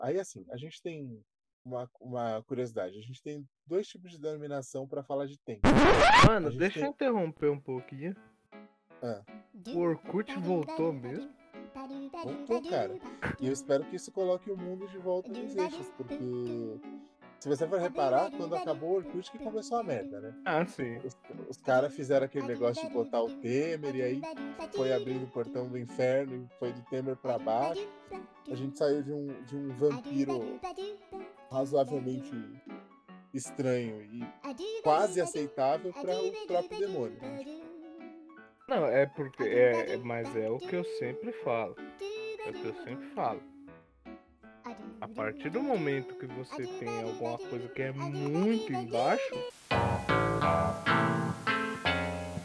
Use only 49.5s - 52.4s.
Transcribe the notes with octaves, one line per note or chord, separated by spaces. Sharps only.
C2 F#2 A#2 B4
A1 D3 C#4
E2 G2 D3
A2 C3 E3 A3 A#3 C#4
A3 C4 G#4
F2 C#4 G#4 F#5 A5